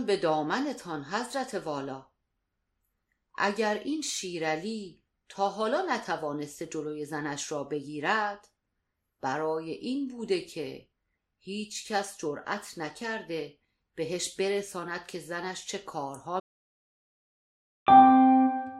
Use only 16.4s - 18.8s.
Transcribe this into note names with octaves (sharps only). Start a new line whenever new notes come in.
C4 G5 D6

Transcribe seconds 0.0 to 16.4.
به دامنتان حضرت والا. اگر این شیرعلی تا حالا نتوانسته جلوی زنش را بگیرد برای این بوده که هیچ کس جرأت نکرده بهش برساند که زنش چه کارها